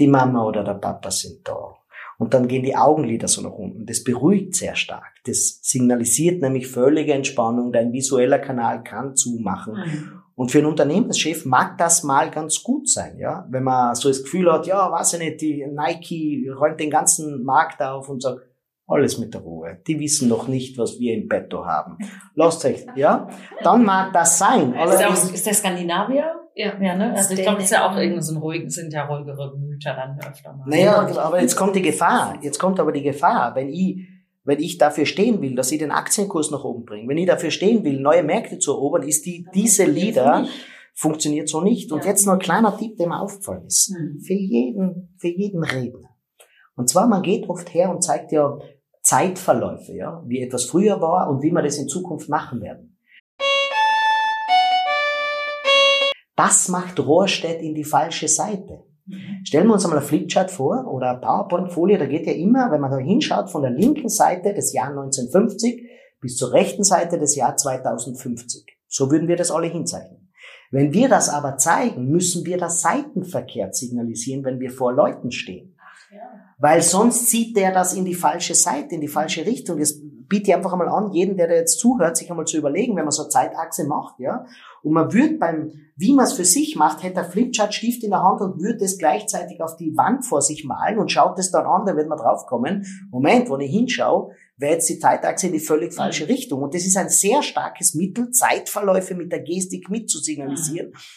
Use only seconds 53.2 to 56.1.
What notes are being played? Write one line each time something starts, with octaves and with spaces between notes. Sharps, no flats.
C#5
A5
F#5
D5
C#5